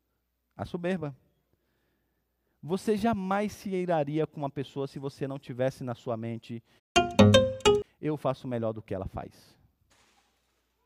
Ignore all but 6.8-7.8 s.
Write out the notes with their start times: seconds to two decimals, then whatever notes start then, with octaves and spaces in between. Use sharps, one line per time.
6.96 F4
7.19 G#2
7.34 C5
7.66 G#4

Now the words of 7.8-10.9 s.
eu faço melhor do que ela faz.